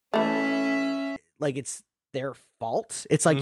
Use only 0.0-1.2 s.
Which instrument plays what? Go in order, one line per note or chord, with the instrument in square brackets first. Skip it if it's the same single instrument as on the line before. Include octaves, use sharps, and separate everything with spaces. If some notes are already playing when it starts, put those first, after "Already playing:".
[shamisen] E3 A3 [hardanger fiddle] C#4 E5